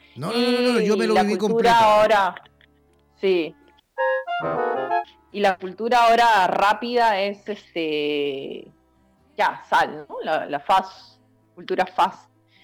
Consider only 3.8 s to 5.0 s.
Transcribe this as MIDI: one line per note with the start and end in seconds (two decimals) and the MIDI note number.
3.98 4.17 72
3.98 4.17 80
3.98 4.17 82
4.28 4.40 77
4.41 4.54 40
4.41 4.54 48
4.41 4.54 51
4.56 4.72 58
4.56 4.72 59
4.56 4.72 63
4.56 4.72 66
4.56 4.72 68
4.56 4.72 69
4.74 4.84 48
4.74 4.84 60
4.74 4.84 63
4.74 4.84 65
4.74 4.84 68
4.89 4.97 65
4.89 4.97 69
4.89 4.97 80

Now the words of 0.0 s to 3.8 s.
No, no, no, no, yo me lo la viví cultura ahora, sí.